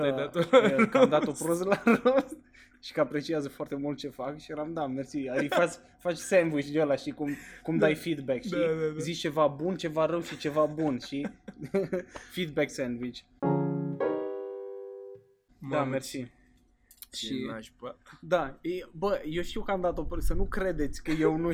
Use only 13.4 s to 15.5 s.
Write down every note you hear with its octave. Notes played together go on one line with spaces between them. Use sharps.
D3 F3 C#4 G#4 A#5
D#4 G4 A#4 B4 C#5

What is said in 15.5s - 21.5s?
da, Mamă, mersi. Ce Și, nașpa. da, e, bă, eu știu că am dat-o prost, să nu credeți că eu nu